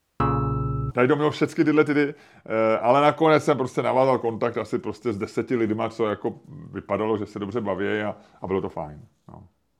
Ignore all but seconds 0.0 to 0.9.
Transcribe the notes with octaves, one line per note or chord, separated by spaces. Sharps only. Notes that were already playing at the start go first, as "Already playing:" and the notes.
B1 A#2 C#3 E6